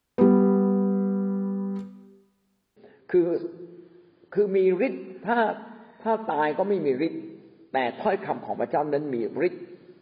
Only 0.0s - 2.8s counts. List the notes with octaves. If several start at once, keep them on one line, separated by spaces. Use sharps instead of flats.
G3 B3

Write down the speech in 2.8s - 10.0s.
คือคือมีฤทธิ์ถ้าถ้าตายก็ไม่มีฤทธิ์แต่ถ้อยคำของพระเจ้านั้นมีฤทธิ์